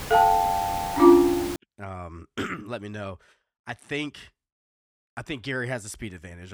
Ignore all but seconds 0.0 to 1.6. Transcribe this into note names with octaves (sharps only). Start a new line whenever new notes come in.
A4 F5 G5 A5
C#4 D4 F4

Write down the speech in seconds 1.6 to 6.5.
um, let me know. I think I think Gary has a speed advantage.